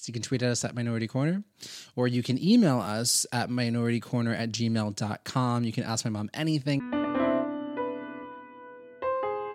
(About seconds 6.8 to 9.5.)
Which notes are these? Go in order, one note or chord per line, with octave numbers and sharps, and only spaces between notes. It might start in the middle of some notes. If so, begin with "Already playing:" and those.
Already playing: B3
D4
D4
C4
E4
D4
B4
C5
G#4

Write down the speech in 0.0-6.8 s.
You can tweet at us at Minority Corner, or you can email us at minoritycorner at gmail.com. You can ask my mom anything.